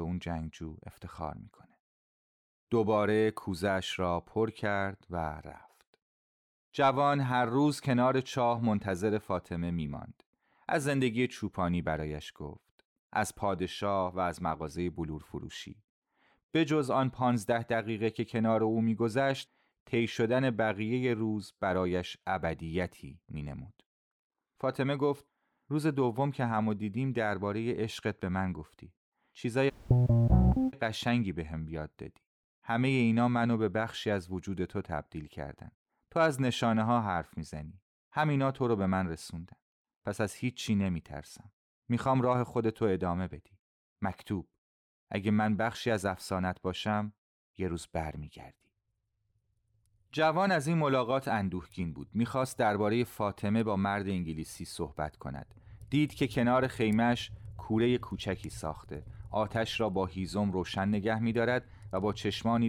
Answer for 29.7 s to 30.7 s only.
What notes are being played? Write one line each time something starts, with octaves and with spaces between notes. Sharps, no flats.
B2
A#2
C2 B2 D3 F#3
C4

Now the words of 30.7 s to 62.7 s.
قشنگی به هم بیاد دادی. همه اینا منو به بخشی از وجود تو تبدیل کردن. تو از نشانه ها حرف می‌زنی. همینا تو رو به من رسوندن. پس از هیچی نمیترسم. می‌خوام راه خودتو ادامه بدی. مکتوب. اگه من بخشی از افسانت باشم یه روز برمیگردی. جوان از این ملاقات اندوهگین بود. می‌خواست درباره فاطمه با مرد انگلیسی صحبت کند. دید که کنار خیمش کوره کوچکی ساخته. آتش را با هیزم روشن نگه می دارد و با چشمانی